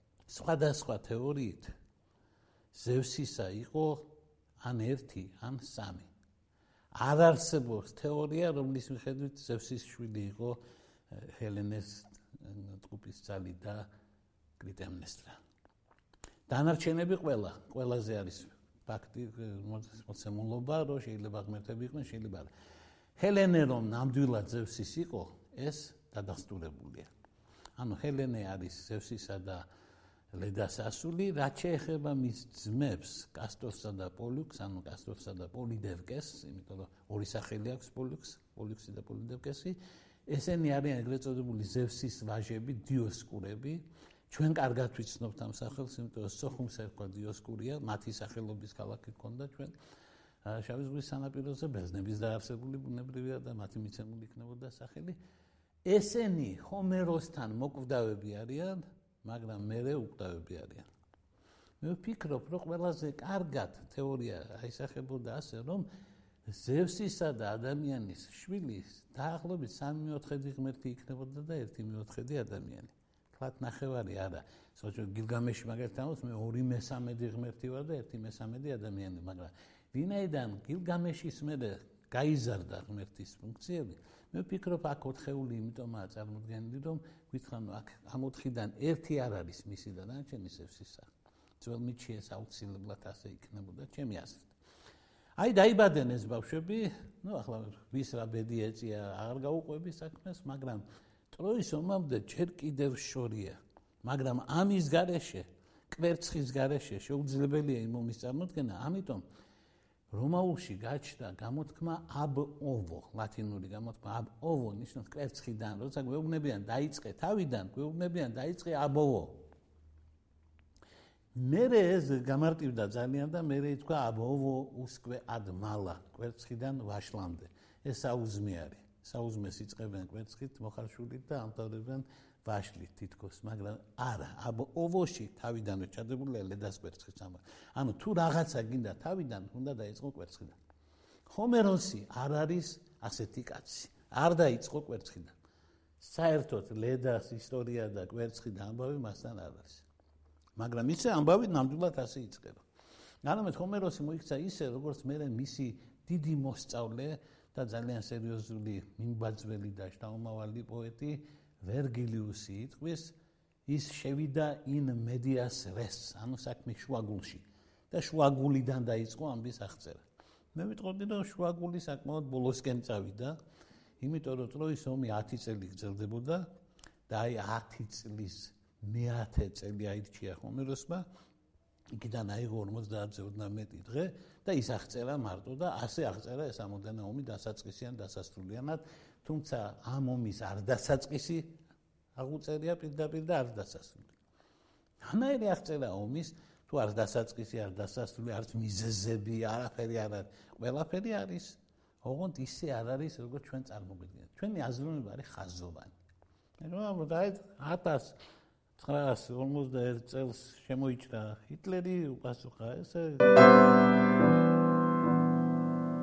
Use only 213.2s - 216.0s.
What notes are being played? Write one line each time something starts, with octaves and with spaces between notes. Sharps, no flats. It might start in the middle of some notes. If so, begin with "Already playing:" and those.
Already playing: C3 G3 B3 D4 B4 D5
C3 G3 B3 D4 C5 E5
E3 B3 D4
E3 B3 D4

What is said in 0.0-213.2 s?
სხვადასხვა თეორიით ზევსისა იყო ან 1, ან 3. არ არსებობს თეორია, რომლის მიხედვით ზევსის შვილი იყო ჰელენეს ტყუპის ძალი და კრიტემნესტრა. დანარჩენები ყველა, ყველაზე არის ფაქტი მოცემულობა, რომ შეიძლება ღმერთები იყვნენ, შეიძლება არა. ჰელენე რომ ნამდვილად ზევსის იყო, ეს დადასტურებულია. ანუ ჰელენე არის ზევსისა და ლედას ასული, რაც შეეხება მის ძმებს, კასტორსა და პოლიუქს, ანუ კასტორსა და პოლიდევკეს, იმიტომ რომ ორი სახელი აქვს პოლიუქს, პოლიუქსი და პოლიდევკესი, ესენი არიან ეგრეთ წოდებული ზევსის ვაჟები, დიოსკურები. ჩვენ კარგად ვიცნობთ ამ სახელს, იმიტომ რომ სოხუმს ერქვა დიოსკურია, მათი სახელობის ქალაქი ჰქონდა ჩვენ. შავი ზღვის სანაპიროზე ბერძნების დაარსებული ბუნებრივია და მათი მიცემული იქნებოდა სახელი. ესენი ჰომეროსთან მოკვდავები არიან, მაგრამ მეરે უკვდავები არიან. მე ვფიქრობ, რომ ყველაზე კარგად თეორია აისახებოდა ასე, რომ ზევსისა და ადამიანის შვილის დაახლოებით 3/4 ღმერთი იქნებოდა და 1/4 ადამიანი. თქვათ ნახევარი არა. სოჭო გილგამეში მაგალითად ამოს მე 2/3 ღმერთი ვარ და 1/3 ადამიანი, მაგრამ ვინაიდან გილგამეშის მე გაიზარდა ღმერთის ფუნქციები, მე ვფიქრობ აქ ოთხეული იმიტომაა წარმოდგენილი, რომ გითხან აქ ამ ოთხიდან ერთი არ არის მისი და დანარჩენი სევსისა. ძველ მიჩი ეს აუცილებლად ასე იქნებოდა, ჩემი აზრით. აი დაიბადენ ეს ბავშვები, ну ახლა ვის რა ბედი ეწია, აღარ გაუყვები საქმეს, მაგრამ ტროის ომამდე ჯერ კიდევ შორია. მაგრამ ამის garaშე, კვერცხის garaშე შეუძლებელია იმ ომის წარმოქმნა, ამიტომ რომაულში გაჩნდა გამოთქმა ab ovo, ლათინური გამოთქმა ab ovo ნიშნავს კვერცხიდან, როცა გვეუბნებიან დაიწყე თავიდან, გვეუბნებიან დაიწყე ab ovo. მერე ეს გამარტივდა ძალიან და მერე ითქვა ab ovo usque ad mala, კვერცხიდან ვაშლამდე. ეს საუზმე არის. საუზმეს იწყებენ კვერცხით, მოხარშულით და ამთავრებენ ვაშლით თითქოს, მაგრამ არა, აბ ოვოში თავიდანვე ჩადებული ლედას კვერცხის ამა. ანუ თუ რაღაცა გინდა თავიდან, უნდა დაიწყო კვერცხიდან. ჰომეროსი არ არის ასეთი კაცი. არ დაიწყო კვერცხიდან. საერთოდ ლედას ისტორია და კვერცხი და ამბავი მასთან არ არის. მაგრამ ისე ამბავი ნამდვილად ასე იწყება. განამეთ ჰომეროსი მოიქცა ისე, როგორც მე მისი დიდი მოსწავლე და ძალიან სერიოზული მიმბაძველი და შთამომავალი პოეტი ვერგილიუსი იტყვის ის შევიდა in medias res ანუ საქმე შუაგულში. და შუაგულიდან დაიწყო ამბის აღწერა. მე ვიტყოდი რომ შუაგული საკმაოდ ბოლოსკენ წავიდა იმიტომ რომ ტროის ომი 10 წელი გრძელდებოდა და აი 10 წლის მე-10 წელი აირჩია ჰომეროსმა. იქიდან აიღო 50-ზე ოდნა მეტი დღე და ის აღწერა მარტო და ასე აღწერა ეს ამოდენა ომი დასაწყისიან დასასრულიანად თუმცა ამ ომის არ დასაწყისი აღუწერია პირდაპირ და არ დასასრული. ამაერი აღწერა ომის თუ არ დასაწყისი არ დასასრული არც მიზეზები არაფერი არ არის. ყველაფერი არის ოღონდ ისე არ არის როგორც ჩვენ წარმოგვიდგენთ. ჩვენი აზროვნება არის ხაზოვანი. რომ დაეთ 1951 წელს შემოიჭრა ჰიტლერი უპასუხა ესე